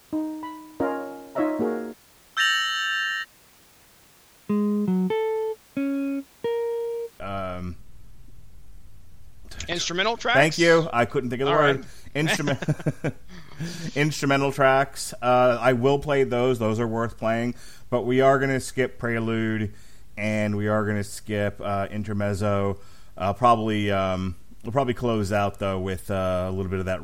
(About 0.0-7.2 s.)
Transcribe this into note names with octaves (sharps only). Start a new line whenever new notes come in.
D#4
B5
C#4 F4 A#4 D#5
D#4 F4 C#5 D#5 E5 A#5
A#3 F#4 G#4 A#4
E6 G6 A6 A#6 F7 F#7
G#3
F#3
A4
C#4
A#4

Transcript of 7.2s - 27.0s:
Um, Instrumental tracks. Thank you. I couldn't think of the All word. right. Instrument instrumental tracks. Uh, I will play those. Those are worth playing. But we are going to skip Prelude, and we are going to skip uh, Intermezzo. Uh, probably um, we'll probably close out though with uh, a little bit of that